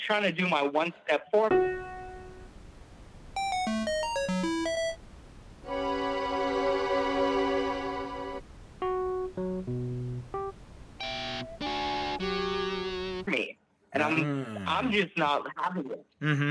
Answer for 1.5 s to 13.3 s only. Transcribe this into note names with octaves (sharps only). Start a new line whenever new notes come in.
F#4
G5
F#5
A3
D#5
A#5
C#5
F#3
E4
E5
E5
C#4 G4 B4 C#5 F#5 B5
F#4
F#3
B2
G4
B2 E5 G5
D4 F#4 G#5
F#3 G4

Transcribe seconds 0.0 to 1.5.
trying to do my one step for